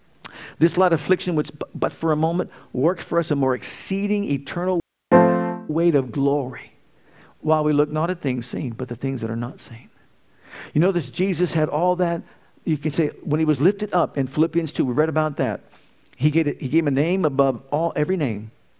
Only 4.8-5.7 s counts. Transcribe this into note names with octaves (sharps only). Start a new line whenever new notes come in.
F3 A3 C4